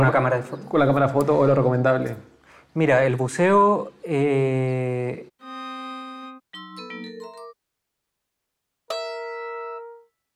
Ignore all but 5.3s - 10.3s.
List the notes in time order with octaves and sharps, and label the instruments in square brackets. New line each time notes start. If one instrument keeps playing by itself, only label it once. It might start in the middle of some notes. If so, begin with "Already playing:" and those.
[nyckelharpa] C4 D#6
[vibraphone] F#3 D#4 C6 E6
B3 A4 B4 E6
F#3 A#3 D#4
A4 A#4
E5 A#5 C6
A#4 D6
[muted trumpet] A#4 [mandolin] E5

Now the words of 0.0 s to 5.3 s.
una cámara de foto. Con la cámara de foto o lo recomendable. mira, el buceo, eh,